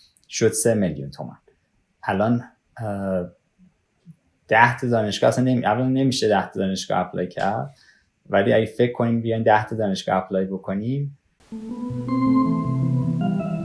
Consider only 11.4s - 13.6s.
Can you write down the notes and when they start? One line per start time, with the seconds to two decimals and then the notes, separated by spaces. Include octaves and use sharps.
11.52 A3
11.71 B3
11.90 B2
12.08 C4 C6
12.27 A3
12.46 E3
12.65 C3
12.83 B3
13.02 E3
13.21 G3 F5
13.39 E3 E5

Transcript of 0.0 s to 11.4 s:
شد 3 میلیون تومن. الان ده تا دانشگاه اصلا نمی... نمیشه ده تا دانشگاه apply کرد. ولی اگه فکر کنیم بیاین ده تا دانشگاه apply بکنیم